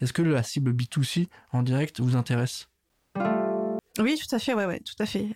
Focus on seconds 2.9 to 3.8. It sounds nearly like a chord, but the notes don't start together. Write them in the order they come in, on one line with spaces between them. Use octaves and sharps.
G3 F4 A3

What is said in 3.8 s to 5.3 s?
Oui, tout à fait, ouais, ouais, tout à fait.